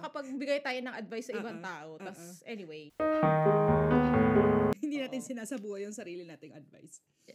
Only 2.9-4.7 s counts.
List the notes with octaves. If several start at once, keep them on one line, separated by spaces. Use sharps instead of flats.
D#4
D#3
G#3
D#2
B3
A2
G#3